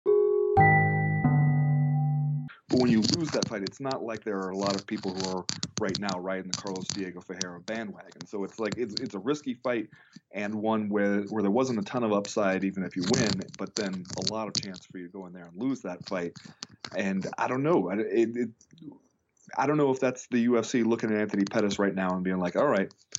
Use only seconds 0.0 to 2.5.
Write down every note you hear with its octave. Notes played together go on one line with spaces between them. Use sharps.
F#4 G#4
G#2 D#3 G5 B6
D3 B3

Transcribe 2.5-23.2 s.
but when you lose that fight, it's not like there are a lot of people who are right now riding the Carlos Diego Ferreira bandwagon. So it's like it's it's a risky fight and one where where there wasn't a ton of upside even if you win, but then a lot of chance for you to go in there and lose that fight. And I don't know, it, it I don't know if that's the UFC looking at Anthony Pettis right now and being like, all right,